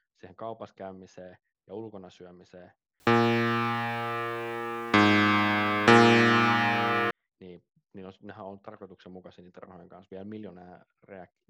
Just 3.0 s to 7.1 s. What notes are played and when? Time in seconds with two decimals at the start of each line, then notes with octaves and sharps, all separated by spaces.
3.07 A#2
4.94 G#2
5.88 A#2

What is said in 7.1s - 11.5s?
niin, niin on, nehän on tarkoituksenmukaisia niiden rahojen kanssa vielä miljonäärejä,